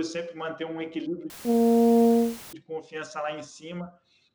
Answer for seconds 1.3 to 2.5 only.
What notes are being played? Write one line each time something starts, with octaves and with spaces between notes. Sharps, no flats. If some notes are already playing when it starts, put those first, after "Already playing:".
A#3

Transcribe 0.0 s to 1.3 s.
sempre manter um equilíbrio